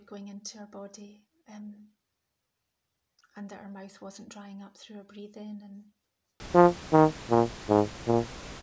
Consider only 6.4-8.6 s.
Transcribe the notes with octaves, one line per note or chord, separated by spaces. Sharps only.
F3
D#3
A#2
G#2
A#2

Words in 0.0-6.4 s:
going into her body um, and that her mouth wasn't drying up through her breathing and